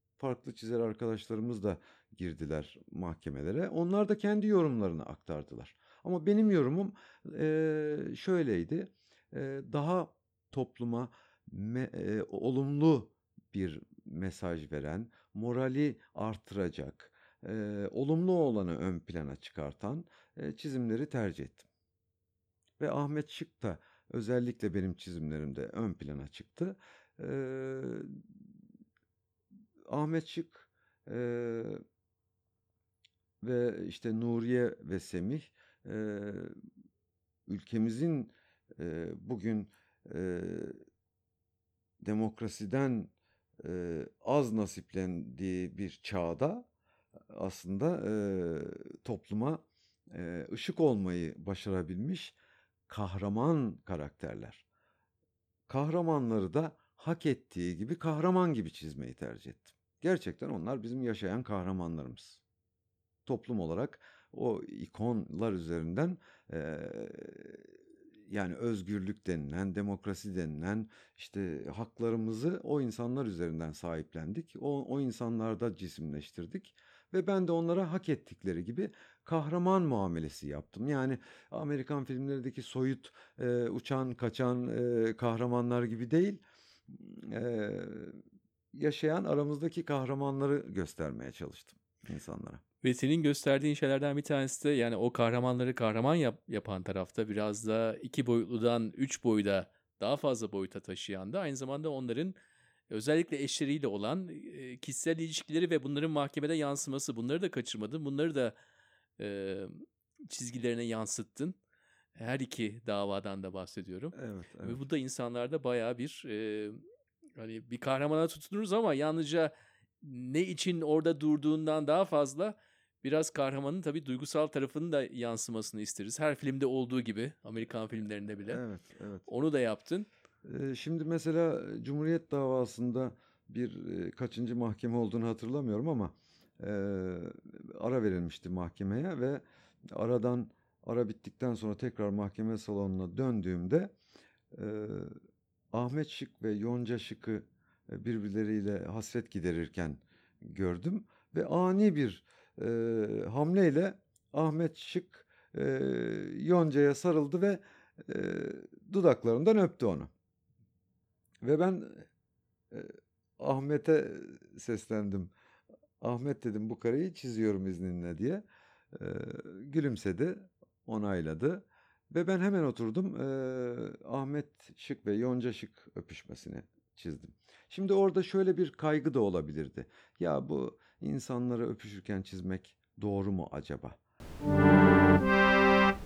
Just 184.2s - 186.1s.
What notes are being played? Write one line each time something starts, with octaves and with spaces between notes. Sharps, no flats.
F#2 D3 G3 D4
G3 C4 G4 C5